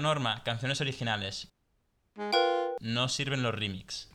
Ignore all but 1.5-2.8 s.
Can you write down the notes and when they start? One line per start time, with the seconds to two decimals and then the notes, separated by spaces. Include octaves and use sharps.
2.18 G#3
2.33 F4 A#4 B4 G5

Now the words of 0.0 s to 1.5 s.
norma, canciones originales,